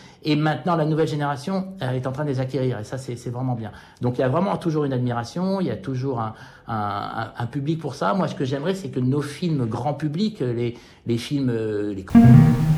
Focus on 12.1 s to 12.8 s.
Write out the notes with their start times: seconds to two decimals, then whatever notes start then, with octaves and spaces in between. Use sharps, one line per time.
12.15 A#3
12.24 B2
12.33 D#3